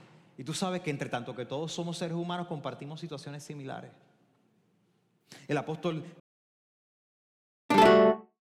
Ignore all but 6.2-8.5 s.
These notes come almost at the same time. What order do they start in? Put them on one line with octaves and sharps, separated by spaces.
D4 G3 A4 A3 F#4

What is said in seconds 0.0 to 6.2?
Y tú sabes que entre tanto que todos somos seres humanos compartimos situaciones similares. El apóstol